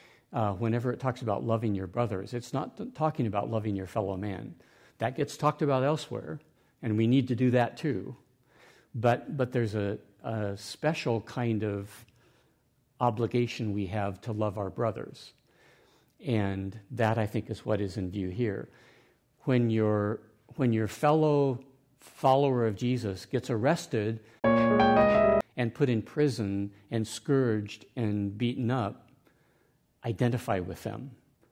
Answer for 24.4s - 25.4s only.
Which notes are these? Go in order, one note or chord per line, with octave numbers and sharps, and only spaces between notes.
A#2 C#5
G#3
G5
C#2 D#5
E5
G3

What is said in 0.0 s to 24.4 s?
uh, whenever it talks about loving your brothers, it's not talking about loving your fellow man. That gets talked about elsewhere, and we need to do that too. But, but there's a, a special kind of obligation we have to love our brothers. And that, I think, is what is in view here. When your, when your fellow follower of Jesus gets arrested